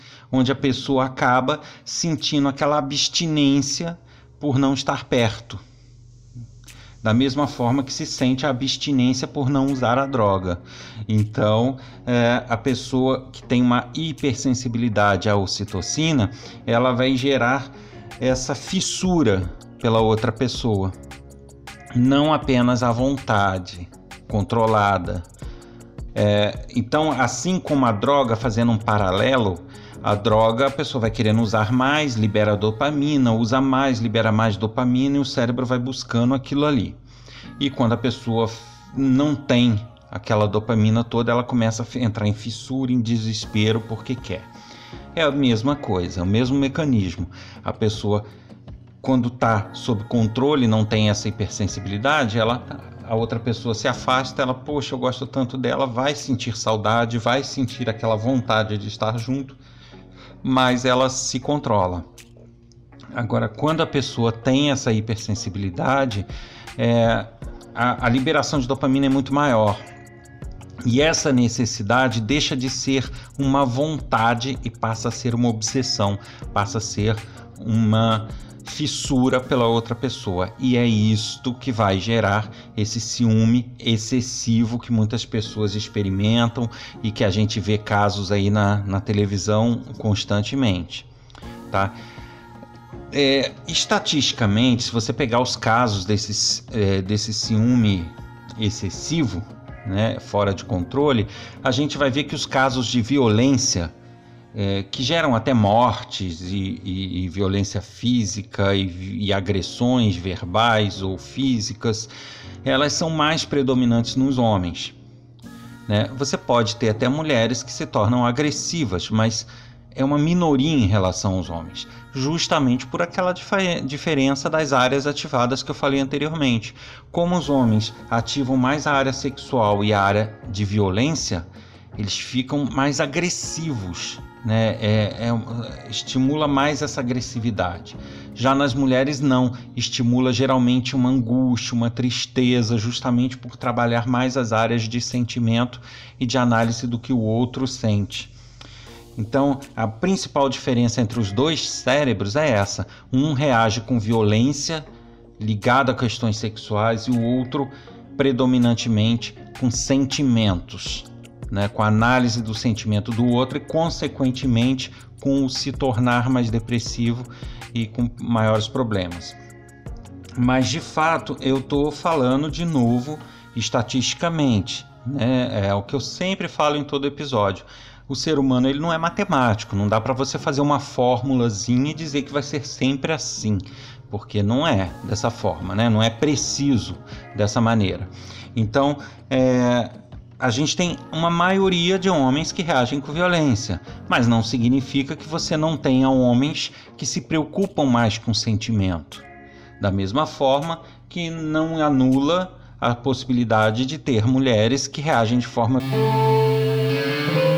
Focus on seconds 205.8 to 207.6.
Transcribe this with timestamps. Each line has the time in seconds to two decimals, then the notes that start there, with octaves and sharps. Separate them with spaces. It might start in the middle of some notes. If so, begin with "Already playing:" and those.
Already playing: C3
205.92 A3 A4
206.89 C#3
207.08 D3
207.28 D#3 C5
207.35 B4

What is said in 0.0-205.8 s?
onde a pessoa acaba sentindo aquela abstinência por não estar perto. Da mesma forma que se sente a abstinência por não usar a droga. Então, é, a pessoa que tem uma hipersensibilidade à ocitocina, ela vai gerar essa fissura pela outra pessoa. Não apenas a vontade controlada. É, então, assim como a droga, fazendo um paralelo, a droga a pessoa vai querendo usar mais, libera dopamina, usa mais, libera mais dopamina e o cérebro vai buscando aquilo ali. E quando a pessoa não tem aquela dopamina toda, ela começa a entrar em fissura, em desespero porque quer. É a mesma coisa, é o mesmo mecanismo. A pessoa quando está sob controle, não tem essa hipersensibilidade, ela a outra pessoa se afasta, ela, poxa, eu gosto tanto dela, vai sentir saudade, vai sentir aquela vontade de estar junto, mas ela se controla. Agora, quando a pessoa tem essa hipersensibilidade, é, a, a liberação de dopamina é muito maior. E essa necessidade deixa de ser uma vontade e passa a ser uma obsessão, passa a ser uma fissura pela outra pessoa. E é isto que vai gerar esse ciúme excessivo que muitas pessoas experimentam e que a gente vê casos aí na, na televisão constantemente. Tá? É, estatisticamente, se você pegar os casos desses, é, desse ciúme excessivo, né, fora de controle, a gente vai ver que os casos de violência é, que geram até mortes e, e, e violência física e, e, agressões verbais ou físicas, elas são mais predominantes nos homens. Né? Você pode ter até mulheres que se tornam agressivas, mas é uma minoria em relação aos homens, justamente por aquela dif diferença das áreas ativadas que eu falei anteriormente. Como os homens ativam mais a área sexual e a área de violência, eles ficam mais agressivos, né? É, é, estimula mais essa agressividade. Já nas mulheres, não, estimula geralmente uma angústia, uma tristeza, justamente por trabalhar mais as áreas de sentimento e de análise do que o outro sente. Então, a principal diferença entre os dois cérebros é essa: um reage com violência ligada a questões sexuais e o outro predominantemente com sentimentos, né, com a análise do sentimento do outro e, consequentemente, com o se tornar mais depressivo e com maiores problemas. Mas de fato, eu estou falando de novo estatisticamente, né, é o que eu sempre falo em todo episódio o ser humano ele não é matemático, não dá para você fazer uma fórmulazinha e dizer que vai ser sempre assim, porque não é dessa forma, né? não é preciso dessa maneira. Então, é, a gente tem uma maioria de homens que reagem com violência, mas não significa que você não tenha homens que se preocupam mais com sentimento. Da mesma forma que não anula a possibilidade de ter mulheres que reagem de forma